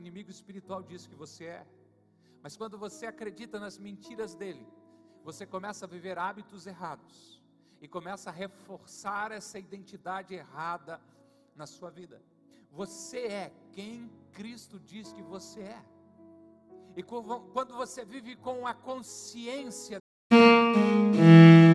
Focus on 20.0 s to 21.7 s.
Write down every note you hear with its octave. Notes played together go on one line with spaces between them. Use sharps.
A#3
G#3
E3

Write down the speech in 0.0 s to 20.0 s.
inimigo espiritual diz que você é. Mas quando você acredita nas mentiras dele, você começa a viver hábitos errados e começa a reforçar essa identidade errada na sua vida. Você é quem Cristo diz que você é. E quando você vive com a consciência